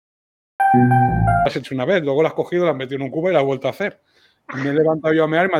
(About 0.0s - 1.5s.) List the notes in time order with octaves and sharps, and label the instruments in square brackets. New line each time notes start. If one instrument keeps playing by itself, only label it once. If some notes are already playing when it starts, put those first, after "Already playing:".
[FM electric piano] G5
B2
G5
A1
F5